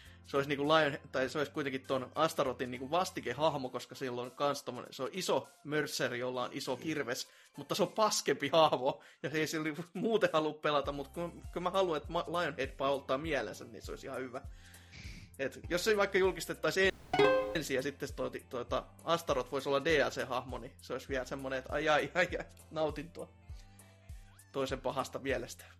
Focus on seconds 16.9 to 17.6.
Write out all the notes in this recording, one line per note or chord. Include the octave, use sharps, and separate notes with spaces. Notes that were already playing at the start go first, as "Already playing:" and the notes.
F#5
G#4
C5